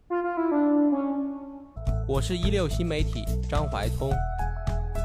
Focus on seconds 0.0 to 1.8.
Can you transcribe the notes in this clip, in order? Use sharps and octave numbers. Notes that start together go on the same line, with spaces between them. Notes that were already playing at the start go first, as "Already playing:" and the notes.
F4
F4
E4
D4
C#4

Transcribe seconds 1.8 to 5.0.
我是一六新媒体张怀聪。